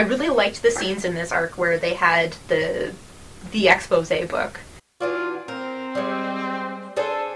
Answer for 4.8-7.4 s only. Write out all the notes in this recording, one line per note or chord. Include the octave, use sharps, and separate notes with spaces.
E3 D4 F4 F#4
C4 A#4
G3 G#3
D4 G#4 A4 C5